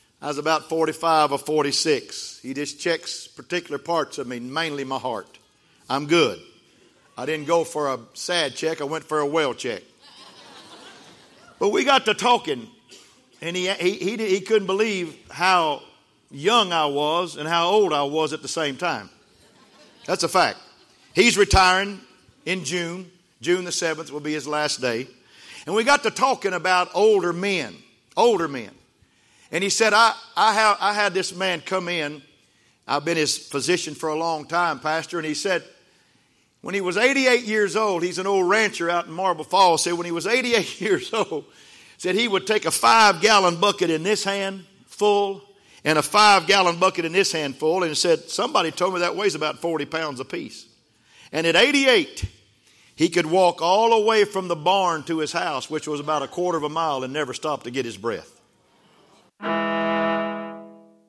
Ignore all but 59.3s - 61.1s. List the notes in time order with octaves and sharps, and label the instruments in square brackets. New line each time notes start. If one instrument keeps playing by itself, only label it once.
[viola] E3 G#3